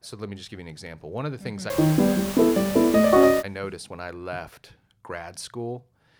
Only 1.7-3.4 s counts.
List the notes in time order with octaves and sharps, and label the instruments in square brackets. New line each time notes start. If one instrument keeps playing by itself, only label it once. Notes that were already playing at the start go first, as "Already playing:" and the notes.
Already playing: [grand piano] C5 C#5
[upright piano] D#3
G3 B3
G3
B3 E4 A4
[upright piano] G3 [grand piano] D5
[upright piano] B3 E4 A4
[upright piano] A3 [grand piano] D#5
[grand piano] D5
[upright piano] F#4 [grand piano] D#5
[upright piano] C#4
[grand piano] D#5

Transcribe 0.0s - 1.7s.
So let me just give you an example. One of the things Mhm.